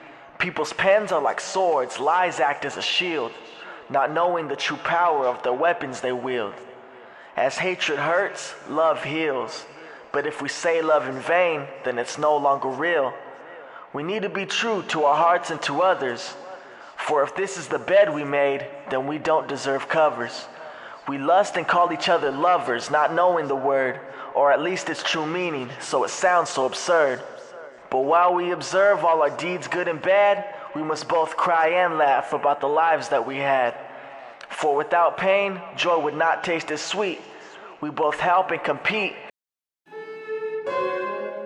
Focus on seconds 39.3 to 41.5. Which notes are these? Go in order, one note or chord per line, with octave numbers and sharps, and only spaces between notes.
A4
F#4 C5 C#5
G#3